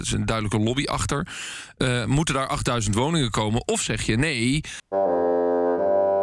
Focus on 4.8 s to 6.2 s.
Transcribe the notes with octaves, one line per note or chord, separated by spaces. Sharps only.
G2
F2
G2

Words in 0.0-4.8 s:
Er is een duidelijke lobby achter. Uh, moeten daar 8000 woningen komen? Of zeg je nee,